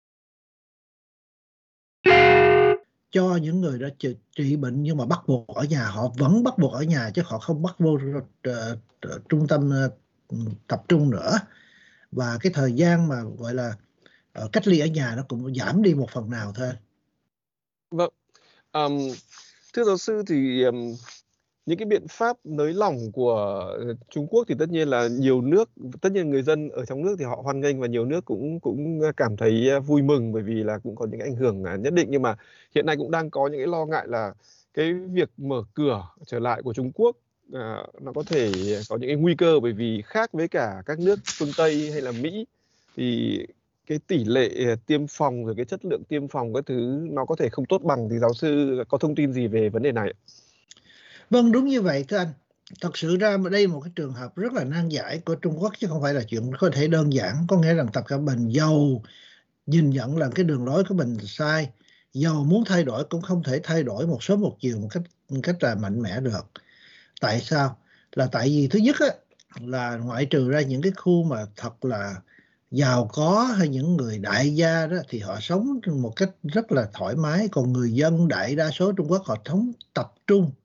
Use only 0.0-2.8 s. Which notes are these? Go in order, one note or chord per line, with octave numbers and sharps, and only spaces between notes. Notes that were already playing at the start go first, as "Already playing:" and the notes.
F#4 G#4 F5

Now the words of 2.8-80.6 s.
cho những người đã trị, trị bệnh nhưng mà bắt buộc ở nhà họ vẫn bắt buộc ở nhà chứ họ không bắt vô uh, trung tâm uh, tập trung nữa. Và cái thời gian mà gọi là uh, cách ly ở nhà nó cũng giảm đi một phần nào thôi. Vâng. Um, thưa giáo sư thì um, những cái biện pháp nới lỏng của ờ, Trung Quốc thì tất nhiên là nhiều nước tất nhiên người dân ở trong nước thì họ hoan nghênh và nhiều nước cũng cũng cảm thấy ờ, vui mừng bởi vì là cũng có những ảnh hưởng à, nhất định nhưng mà hiện nay cũng đang có những cái lo ngại là cái việc mở cửa trở lại của Trung Quốc à, nó có thể có những cái nguy cơ bởi vì khác với cả các nước phương Tây hay là Mỹ thì cái tỷ lệ ờ, tiêm phòng rồi cái chất lượng tiêm phòng các thứ nó có thể không tốt bằng thì giáo sư có thông tin gì về vấn đề này? Vâng đúng như vậy thưa anh. Thật sự ra đây một cái trường hợp rất là nan giải của Trung Quốc chứ không phải là chuyện có thể đơn giản. Có nghĩa rằng Tập Cận Bình giàu nhìn nhận là cái đường lối của mình sai, giàu muốn thay đổi cũng không thể thay đổi một số một chiều một cách một cách là mạnh mẽ được. Tại sao? Là tại vì thứ nhất á, là ngoại trừ ra những cái khu mà thật là giàu có hay những người đại gia đó thì họ sống một cách rất là thoải mái. Còn người dân đại đa số Trung Quốc họ sống tập trung.